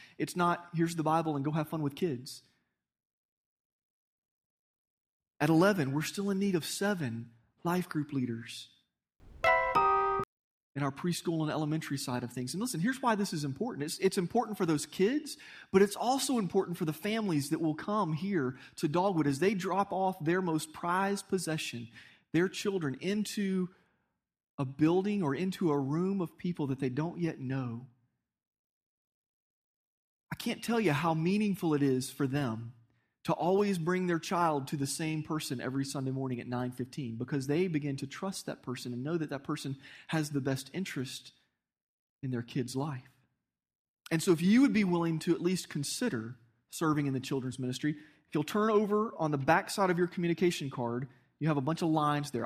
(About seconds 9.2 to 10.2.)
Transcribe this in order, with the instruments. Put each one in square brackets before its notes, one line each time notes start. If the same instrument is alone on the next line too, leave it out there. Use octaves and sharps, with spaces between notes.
[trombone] C5 [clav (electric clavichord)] E5 F#5 [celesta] B5 B6 C7
[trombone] G4 [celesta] A#5 [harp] D#6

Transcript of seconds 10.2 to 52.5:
in our preschool and elementary side of things. And listen, here's why this is important. It's, it's important for those kids, but it's also important for the families that will come here to Dogwood as they drop off their most prized possession, their children, into a building or into a room of people that they don't yet know. I can't tell you how meaningful it is for them to always bring their child to the same person every Sunday morning at 9:15 because they begin to trust that person and know that that person has the best interest in their kid's life. And so if you would be willing to at least consider serving in the children's ministry, if you'll turn over on the back side of your communication card, you have a bunch of lines there.